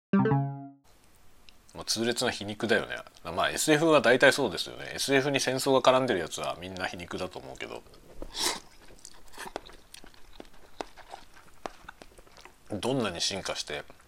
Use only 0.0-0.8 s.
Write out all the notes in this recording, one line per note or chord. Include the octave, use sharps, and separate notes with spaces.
G3
C3
A3
C#3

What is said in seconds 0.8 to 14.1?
もう痛烈な皮肉だよね。まあ SF は大体そうですよね。SF に戦争が絡んでるやつはみんな皮肉だと思うけど。どんなに進化して